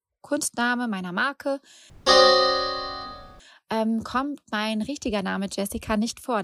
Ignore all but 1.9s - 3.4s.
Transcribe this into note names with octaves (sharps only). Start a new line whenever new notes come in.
C#4 F#4 C5 D5 D#5 G5